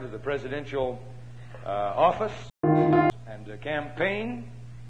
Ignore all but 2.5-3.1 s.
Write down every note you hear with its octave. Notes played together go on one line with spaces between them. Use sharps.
D#3 F4
D#3
F4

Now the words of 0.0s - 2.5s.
to the presidential office